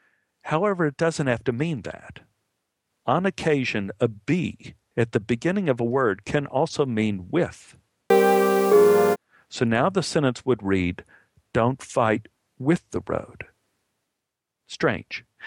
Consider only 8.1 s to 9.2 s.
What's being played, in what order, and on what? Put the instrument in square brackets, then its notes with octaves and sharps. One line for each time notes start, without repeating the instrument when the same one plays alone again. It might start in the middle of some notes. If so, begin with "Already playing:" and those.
Already playing: [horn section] G3 C4 G4 [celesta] A#4
[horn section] G2 F3 A#3 D4 F4 [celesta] G#4